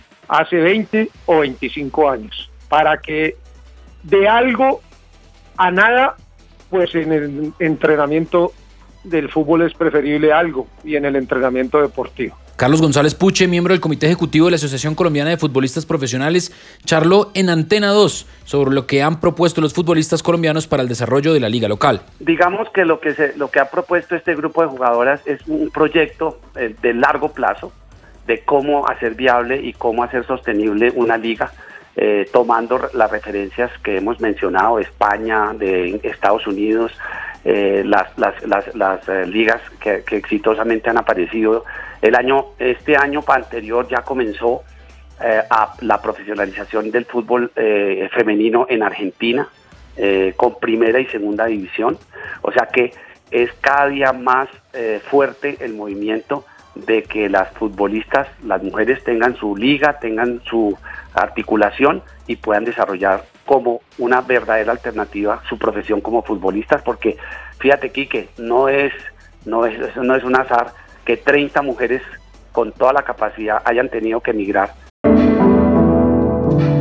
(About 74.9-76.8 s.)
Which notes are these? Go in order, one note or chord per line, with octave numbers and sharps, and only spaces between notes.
E2 A3 D4
E2
G3 B3
E2
E3 A3 B3
B2
B3
D3 E3